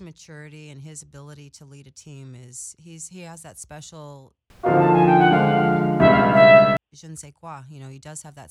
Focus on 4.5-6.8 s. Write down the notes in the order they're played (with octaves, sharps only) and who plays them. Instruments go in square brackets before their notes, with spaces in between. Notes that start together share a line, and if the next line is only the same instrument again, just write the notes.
[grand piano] D3 F3 A#3 D#4 F#4 [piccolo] F5
[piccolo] A5
G#5
G5
F#5
[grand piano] D3 F3 G#3 [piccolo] F5
[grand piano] C#2 B2 G3 [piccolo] E5
[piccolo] F5
E5